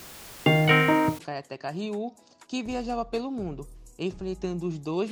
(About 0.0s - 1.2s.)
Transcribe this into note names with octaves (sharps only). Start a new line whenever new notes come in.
D#3 F5
C4 A#4 F#5
D#4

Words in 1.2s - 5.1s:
Karateka Ryu, que viajava pelo mundo, enfrentando os dois